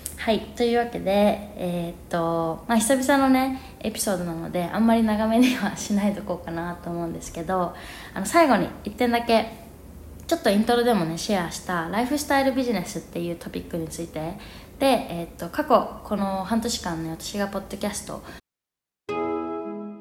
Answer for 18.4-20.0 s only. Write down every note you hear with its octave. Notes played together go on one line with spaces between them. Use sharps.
E2 E4 G#4
G#3